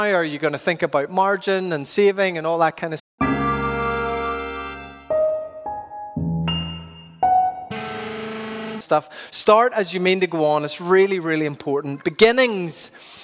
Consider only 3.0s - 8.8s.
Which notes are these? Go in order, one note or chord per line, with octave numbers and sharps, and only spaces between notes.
C#2 A#3 G4 F5 D6 E6 G#6 B6
D#5
G#5
E2
F7
F#5
A3 G#4